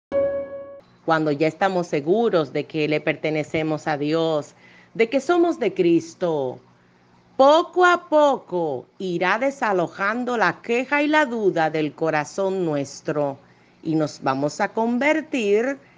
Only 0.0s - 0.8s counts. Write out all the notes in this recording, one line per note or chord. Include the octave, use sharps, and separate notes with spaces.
C#5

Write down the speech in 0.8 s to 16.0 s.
Cuando ya estamos seguros de que le pertenecemos a Dios, de que somos de Cristo, poco a poco irá desalojando la queja y la duda del corazón nuestro y nos vamos a convertir